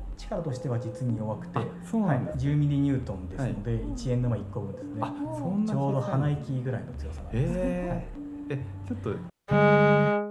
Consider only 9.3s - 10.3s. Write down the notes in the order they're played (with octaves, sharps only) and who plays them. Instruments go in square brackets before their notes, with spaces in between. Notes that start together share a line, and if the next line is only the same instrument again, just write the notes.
[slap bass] D3 G3 [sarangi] G#3